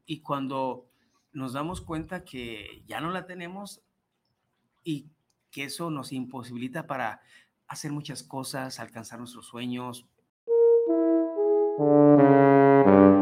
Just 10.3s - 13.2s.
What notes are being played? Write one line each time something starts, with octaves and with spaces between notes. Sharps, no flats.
A#4
E4
G#4
D3
C#3
G2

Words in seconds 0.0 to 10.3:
Y cuando nos damos cuenta que ya no la tenemos y que eso nos imposibilita para hacer muchas cosas, alcanzar nuestros sueños,